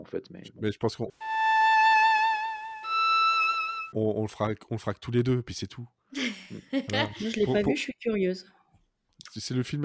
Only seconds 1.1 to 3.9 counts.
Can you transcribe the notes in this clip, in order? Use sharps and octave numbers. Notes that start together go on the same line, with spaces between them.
A5
E6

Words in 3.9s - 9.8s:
on- on le fera, on le fera que tous les deux, puis c'est tout. Voilà. Je l'ai Pour- pas pour- vu, je suis curieuse. C'est le film